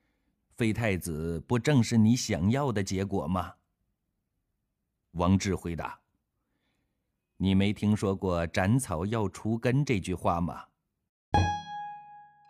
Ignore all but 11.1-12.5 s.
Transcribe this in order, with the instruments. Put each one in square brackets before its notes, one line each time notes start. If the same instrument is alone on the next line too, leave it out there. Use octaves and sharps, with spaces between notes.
[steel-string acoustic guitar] G#5